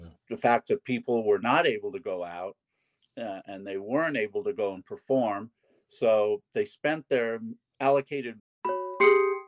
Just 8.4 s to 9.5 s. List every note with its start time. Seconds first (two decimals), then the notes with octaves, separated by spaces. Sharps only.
8.65 F#4 C#5 B5
9.00 G4 G#4 C6 C7 C#7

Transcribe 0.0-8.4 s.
yeah. The fact that people were not able to go out uh, and they weren't able to go and perform, so they spent their allocated